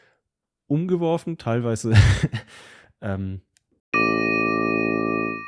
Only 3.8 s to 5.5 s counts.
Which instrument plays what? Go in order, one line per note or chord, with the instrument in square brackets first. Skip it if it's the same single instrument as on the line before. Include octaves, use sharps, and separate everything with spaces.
[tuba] A1 [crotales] D6 A#6 D#7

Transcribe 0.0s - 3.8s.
umgeworfen. Teilweise ähm,